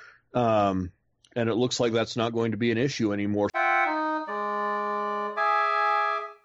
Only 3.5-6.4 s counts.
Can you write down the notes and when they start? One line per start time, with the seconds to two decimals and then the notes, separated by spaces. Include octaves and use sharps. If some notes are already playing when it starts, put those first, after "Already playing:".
3.55 F4 E5 F#5 G5
3.86 D#4
4.28 G#3 D5
5.37 G#4 E5 G#5 D6